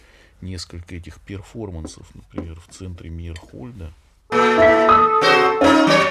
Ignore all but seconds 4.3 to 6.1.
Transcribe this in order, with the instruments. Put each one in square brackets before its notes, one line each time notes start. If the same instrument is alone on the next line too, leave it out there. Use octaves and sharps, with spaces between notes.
[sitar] A#2 [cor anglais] A4
[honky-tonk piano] E4 B6
D#6
[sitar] C3 F#4 C5
[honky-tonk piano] C#4 [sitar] D#4 F4
[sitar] F#3 C#5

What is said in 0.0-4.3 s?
несколько этих перформансов, например, в центре Мирхольда,